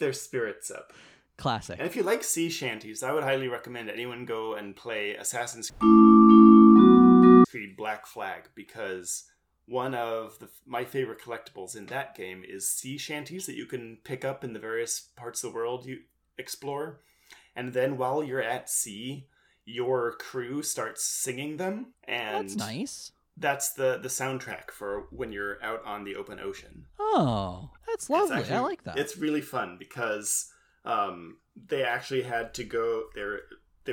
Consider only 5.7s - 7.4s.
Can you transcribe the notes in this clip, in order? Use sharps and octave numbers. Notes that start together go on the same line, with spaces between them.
A3 C#4 E4 D6
A3 C#4 E4
F#3 B3 F#4
F#3 B3 F#4 D6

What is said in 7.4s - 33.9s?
Creed Black Flag because one of the, my favorite collectibles in that game is sea shanties that you can pick up in the various parts of the world you explore. And then while you're at sea, your crew starts singing them and That's nice. that's the the soundtrack for when you're out on the open ocean. Oh, that's lovely. actually- I like that. It's really fun because um, they actually had to go. There, they